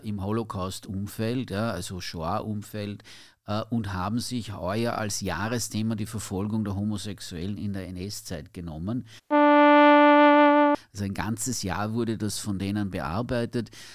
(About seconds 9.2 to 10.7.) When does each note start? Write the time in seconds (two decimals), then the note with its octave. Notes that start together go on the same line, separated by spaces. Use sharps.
9.32 D4